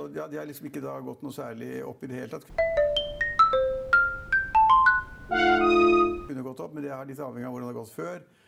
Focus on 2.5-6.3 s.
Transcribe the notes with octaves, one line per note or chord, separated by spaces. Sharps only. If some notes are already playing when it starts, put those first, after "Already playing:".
E5
D5
G7
A#6
E6
C5
F6
G6
A5
C6
F#6
A3 D#4 F4 F5 F#5
D#6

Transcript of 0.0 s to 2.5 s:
Så, ja, de har liksom ikke da gått noe særlig opp i det hele tatt.